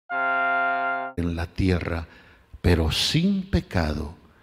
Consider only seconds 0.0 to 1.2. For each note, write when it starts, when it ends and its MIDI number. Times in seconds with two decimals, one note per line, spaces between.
0.11 1.08 48
0.11 1.08 77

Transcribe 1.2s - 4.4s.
en la tierra, pero sin pecado,